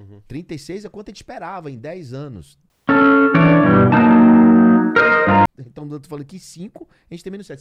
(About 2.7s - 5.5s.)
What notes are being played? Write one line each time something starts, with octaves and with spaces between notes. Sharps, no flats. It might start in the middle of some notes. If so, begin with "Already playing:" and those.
C#4 A4
E3 D4 C#5 D5
G2 B2 E3 G3
F#3 A#3 D#4 A5
A#4 C5 D#5
G2 F4 G#4 A#5